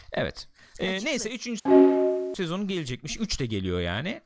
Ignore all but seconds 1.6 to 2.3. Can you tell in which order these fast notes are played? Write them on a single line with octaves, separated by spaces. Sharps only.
C#4 F#4 D#5